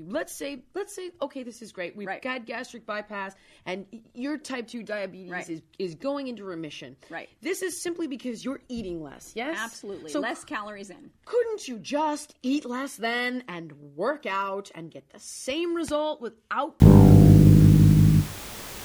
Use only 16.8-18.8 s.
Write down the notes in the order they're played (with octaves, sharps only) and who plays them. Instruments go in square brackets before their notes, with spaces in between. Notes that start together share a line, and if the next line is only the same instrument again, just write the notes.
[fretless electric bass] G#1 G2